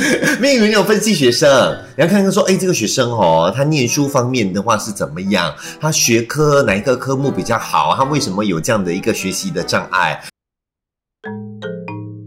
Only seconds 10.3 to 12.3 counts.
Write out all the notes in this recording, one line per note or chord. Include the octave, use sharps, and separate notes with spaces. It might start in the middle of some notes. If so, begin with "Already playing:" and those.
A2 G#3 A4
F3 G#4 A4 C5
A2 D#4